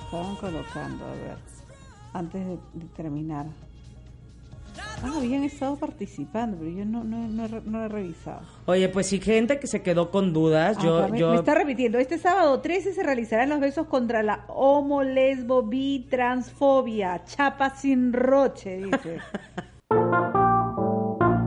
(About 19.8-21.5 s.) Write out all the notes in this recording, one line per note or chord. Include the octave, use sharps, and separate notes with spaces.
A#2 F3 A4
F4
A#1 G4
A2 G3
A#1 F4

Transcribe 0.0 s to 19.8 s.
estaban colocando? A ver, antes de, de terminar. Ah, habían estado participando, pero yo no, no, no, no he revisado. Oye, pues si gente que se quedó con dudas, Ah, yo, me, yo me está repitiendo. Este sábado 13 se realizarán los besos contra la homo, lesbo, bi, transfobia. Chapa sin roche, dice.